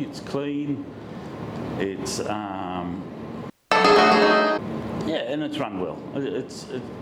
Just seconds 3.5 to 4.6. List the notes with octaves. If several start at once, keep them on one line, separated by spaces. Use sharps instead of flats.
F#3 A4
G#4
A3 F#4
G#4
D#4